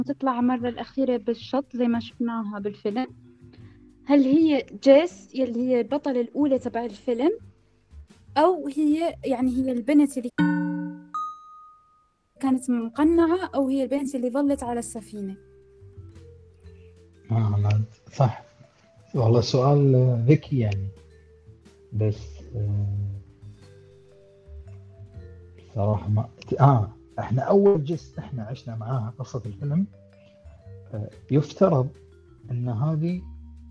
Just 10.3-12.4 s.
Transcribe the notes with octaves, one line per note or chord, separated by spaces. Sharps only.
F3 D4 F#6
D#6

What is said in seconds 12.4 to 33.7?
كانت مقنعة أو هي البنت اللي ظلت على السفينة. آه صح. والله سؤال آه، ذكي يعني. بس آه، صراحة ما آه إحنا أول جس إحنا عشنا معاها قصة الفيلم. آه، يفترض أن هذه